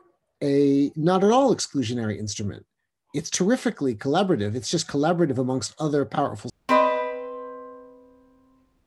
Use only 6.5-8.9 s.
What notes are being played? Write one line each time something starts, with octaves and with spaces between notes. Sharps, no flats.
C4 B4 D#5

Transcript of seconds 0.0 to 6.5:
a not at all exclusionary instrument. It's terrifically collaborative. It's just collaborative amongst other powerful